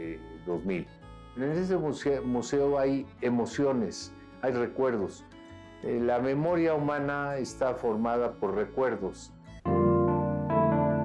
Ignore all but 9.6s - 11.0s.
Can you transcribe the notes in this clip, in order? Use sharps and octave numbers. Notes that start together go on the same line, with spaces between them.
F2 D3 G3 A#3 F4
D4
F2 D3 A3 E4
D4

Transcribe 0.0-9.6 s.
2000. Eh, en ese museo, hay emociones, hay recuerdos. Eh, la memoria humana está formada por recuerdos